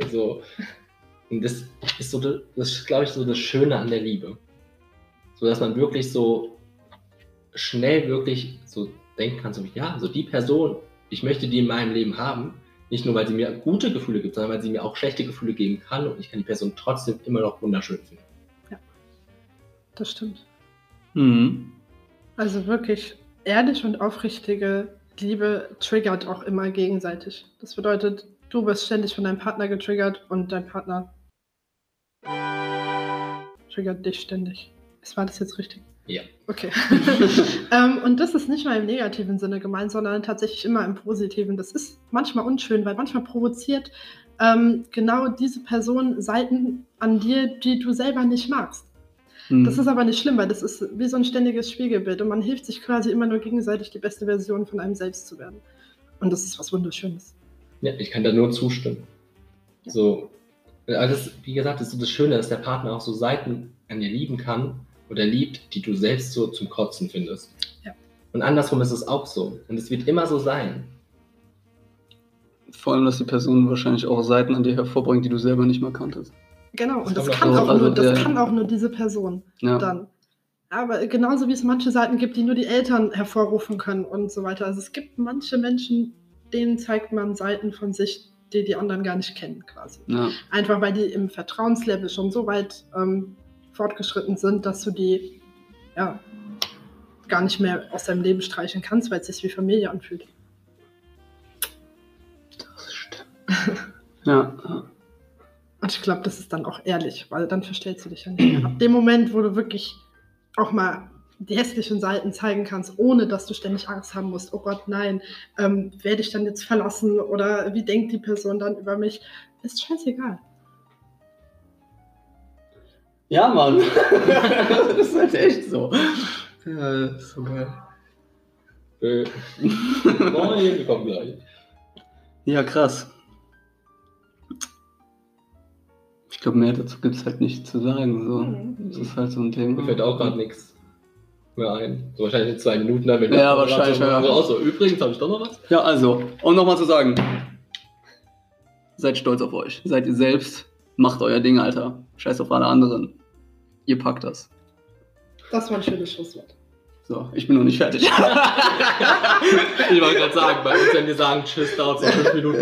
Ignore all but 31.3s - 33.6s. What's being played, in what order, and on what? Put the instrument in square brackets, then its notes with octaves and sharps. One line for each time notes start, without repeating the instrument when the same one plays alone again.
[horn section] D3 B5 [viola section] G4 B4 G5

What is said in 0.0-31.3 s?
So. Und das ist so, das ist, glaube ich, so das Schöne an der Liebe. So, dass man wirklich so schnell wirklich so denken kann, so, ja, so die Person, ich möchte die in meinem Leben haben. Nicht nur, weil sie mir gute Gefühle gibt, sondern weil sie mir auch schlechte Gefühle geben kann und ich kann die Person trotzdem immer noch wunderschön finden. Das stimmt. Mhm. Also wirklich ehrlich und aufrichtige Liebe triggert auch immer gegenseitig. Das bedeutet, du wirst ständig von deinem Partner getriggert und dein Partner